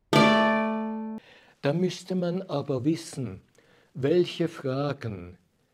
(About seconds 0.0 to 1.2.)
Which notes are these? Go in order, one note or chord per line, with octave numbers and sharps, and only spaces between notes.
A3 D5